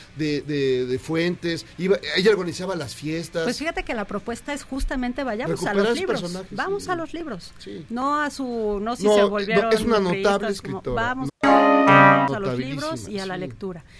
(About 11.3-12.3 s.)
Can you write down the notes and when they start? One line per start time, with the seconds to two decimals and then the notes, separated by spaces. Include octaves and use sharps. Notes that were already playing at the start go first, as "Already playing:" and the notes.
11.43 G#3 C#4 D4 F4 D#5
11.87 C#3 G3 C4